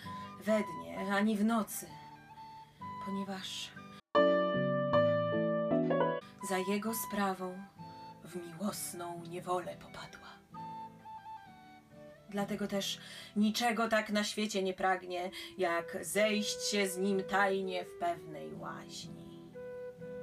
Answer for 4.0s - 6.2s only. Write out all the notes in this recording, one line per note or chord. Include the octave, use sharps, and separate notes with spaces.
F#3 C#4 E4 A4 D5
C#3 F#3 B3
A2 E3 B3 D5
E3 A3 E4 A4
E3 B3 D4 F#4 E5
C#5
B4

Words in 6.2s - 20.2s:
za jego sprawą w miłosną niewolę popadła. Dlatego też niczego tak na świecie nie pragnie, jak zejść się z nim tajnie w pewnej łaźni.